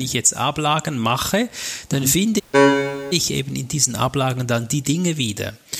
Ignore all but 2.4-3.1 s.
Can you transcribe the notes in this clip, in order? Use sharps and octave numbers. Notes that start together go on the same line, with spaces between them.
C#3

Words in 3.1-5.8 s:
ich eben in diesen Ablagen dann die Dinge wieder.